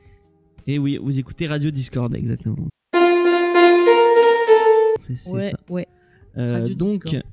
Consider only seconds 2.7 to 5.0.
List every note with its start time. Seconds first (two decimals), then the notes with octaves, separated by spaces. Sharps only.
2.94 F4
3.25 F4
3.55 F4
3.86 A#4
4.16 A#4
4.47 A4